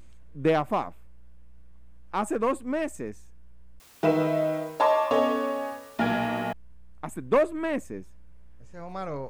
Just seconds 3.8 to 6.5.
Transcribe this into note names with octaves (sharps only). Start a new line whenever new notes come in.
D#3 D#4 B4 E5 E7
C#5 D#5 A5 C6 D6
B3 C#4 A4 C#5 D#5
B1 A#2 F6 G#6 D7